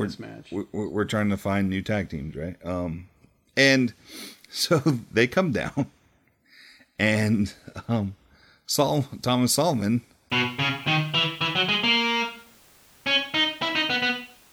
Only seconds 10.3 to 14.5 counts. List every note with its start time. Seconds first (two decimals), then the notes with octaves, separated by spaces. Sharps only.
10.32 B2
10.59 C#3
10.87 D#3
11.14 E3
11.41 E3
11.55 F#3
11.69 G#3
11.83 A#3
13.07 C#4
13.34 D#4
13.62 E4
13.75 D#4
13.90 B3
14.02 B3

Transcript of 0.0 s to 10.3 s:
we're, this match. we're we're trying to find new tag teams, right? Um, and so they come down, and um, Sol Thomas Solomon